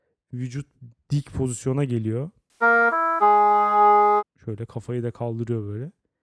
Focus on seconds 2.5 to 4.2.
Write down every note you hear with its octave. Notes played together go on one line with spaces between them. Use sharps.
A#3 A#4
E4
G#3 G#4